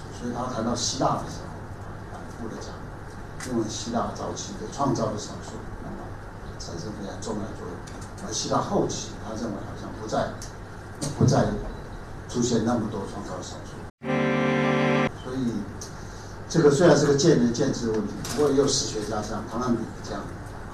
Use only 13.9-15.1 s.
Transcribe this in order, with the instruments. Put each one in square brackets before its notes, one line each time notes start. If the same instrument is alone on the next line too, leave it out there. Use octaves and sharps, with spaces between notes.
[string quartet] D#2 D3 G3 C4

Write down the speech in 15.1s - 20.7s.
所以这个虽然是个见仁见智的问题，不过也有史学家像唐纳比这样